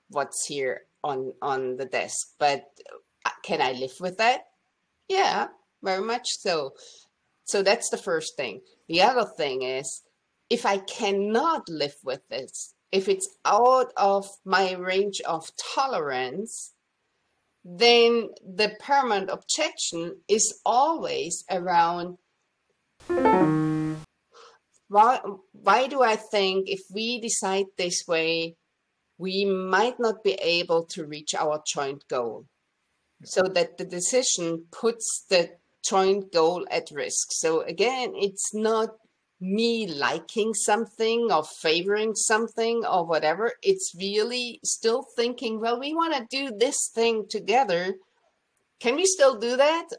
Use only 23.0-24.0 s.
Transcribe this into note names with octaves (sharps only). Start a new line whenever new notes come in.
F4
C4
A4
F#3
D#3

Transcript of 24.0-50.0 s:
why, why do I think if we decide this way, we might not be able to reach our joint goal? So that the decision puts the joint goal at risk. So again, it's not me liking something or favoring something or whatever. It's really still thinking, well, we want to do this thing together. Can we still do that?